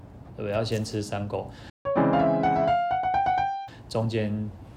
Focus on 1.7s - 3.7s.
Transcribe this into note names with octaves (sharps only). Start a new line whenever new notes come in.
C#5
C#3 E3 G#3 C4 D5
F5
E5
F#5
E5
F5
F#5
F#5
G5
F#5
G5